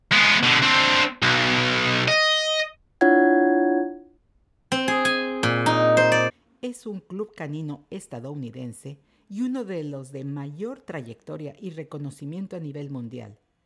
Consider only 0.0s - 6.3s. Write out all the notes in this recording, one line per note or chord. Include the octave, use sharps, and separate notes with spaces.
G#3 B3
B2 D3
C4 D4
B1
D#5
D4 E4 F4 C#5 F#5 G#6
C4
G#4
G#5
A#2
D#4
C5
D5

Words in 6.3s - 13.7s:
es un club canino estadounidense y uno de los de mayor trayectoria y reconocimiento a nivel mundial.